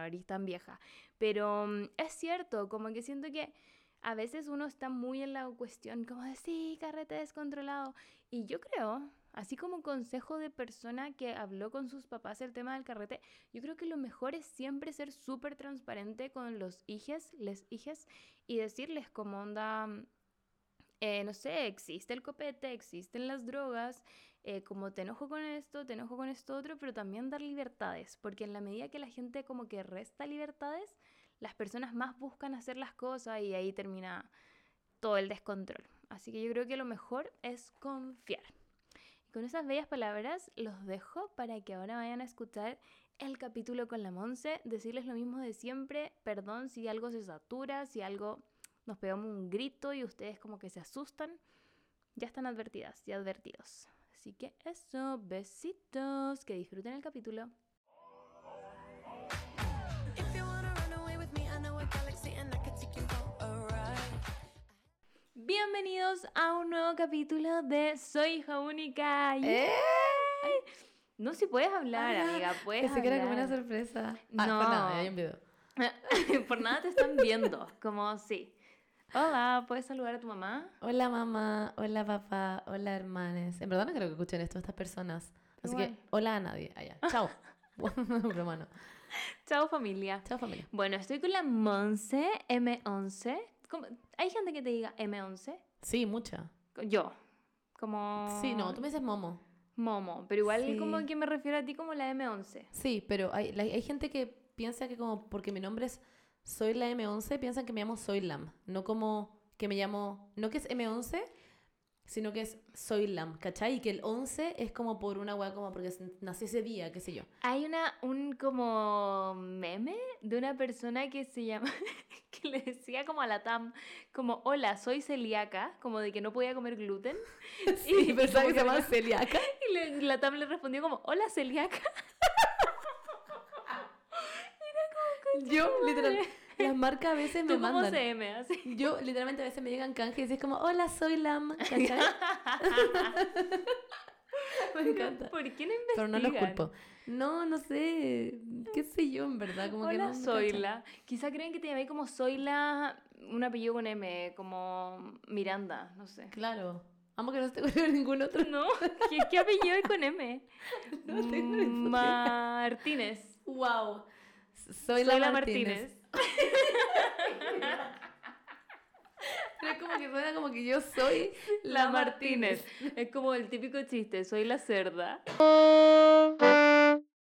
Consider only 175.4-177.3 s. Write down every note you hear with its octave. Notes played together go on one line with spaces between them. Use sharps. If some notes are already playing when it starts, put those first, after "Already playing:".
Already playing: D#4
B3 D4